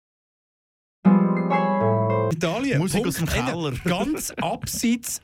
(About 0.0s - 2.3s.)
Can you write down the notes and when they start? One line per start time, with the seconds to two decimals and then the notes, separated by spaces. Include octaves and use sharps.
1.05 F3 G3 G#3 B3 C4
1.36 C7
1.50 C#5 G#5 B5 E6 G#6 C7
1.80 A2
2.10 C5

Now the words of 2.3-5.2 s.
Italien. Musik aus dem Keller. Ganz abseits